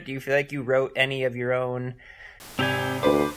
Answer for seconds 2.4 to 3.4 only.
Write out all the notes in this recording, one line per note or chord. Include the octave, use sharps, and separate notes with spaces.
G#1 C3 C4 G4 G#5 F7
D2 D4 B4 C5 D6